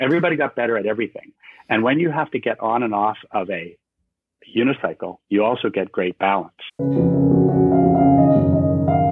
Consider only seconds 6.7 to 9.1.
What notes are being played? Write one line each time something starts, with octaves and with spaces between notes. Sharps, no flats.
C#3 B4
F2 B4
C#3 A#4
F2 F#4
C#3 F#4
C#3
F5
F2
F5
C#3
D#3 D#5
F#2
D#3 D#5
D#3
D#3 F5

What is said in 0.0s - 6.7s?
Everybody got better at everything. And when you have to get on and off of a unicycle, you also get great balance.